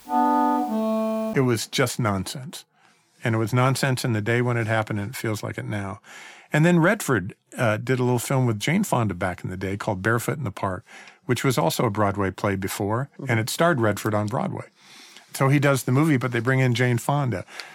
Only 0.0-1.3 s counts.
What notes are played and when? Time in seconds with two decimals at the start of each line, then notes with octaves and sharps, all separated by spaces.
0.08 B3 D4
0.68 A3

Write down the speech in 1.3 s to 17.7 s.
It was just nonsense. And it was nonsense in the day when it happened, and it feels like it now. And then Redford uh, did a little film with Jane Fonda back in the day called Barefoot in the Park, which was also a Broadway play before, and it starred Redford on Broadway. So he does the movie, but they bring in Jane Fonda,